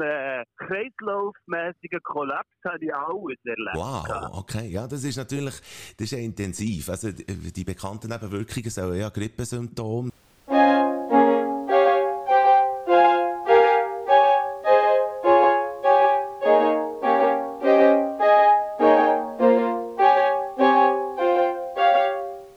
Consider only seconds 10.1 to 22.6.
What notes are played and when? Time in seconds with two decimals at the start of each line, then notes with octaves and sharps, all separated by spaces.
10.49 C#4 F4 C5 D#5 G#5
11.10 A#3 C#4 G#4
11.69 G4 C#5 F5 G#5
12.28 G4 C5 G5
12.87 F4 C5 F5 G#5
13.47 G4 A#4 F5 G#5
14.06 G4 C#5 G#5
14.66 G#4 C5 D#5 G#5
15.24 F4 G#4 C#5 G#5
15.83 G4 C#5 G#5
16.42 A#3 D#4 G#4 C#5
17.03 A#3 C#4 G4 C#5
17.62 C#4 G4 C5 D#5 G5
18.21 G#4 D#5 G#5
18.80 A#3 D#4 G#4 C#5 G5
19.39 A#3 F4 C5
19.99 G4 C#5 G#5
20.58 C4 G4 C#5 G#5
21.18 F4 C5 G5
21.77 G4 C#5 F5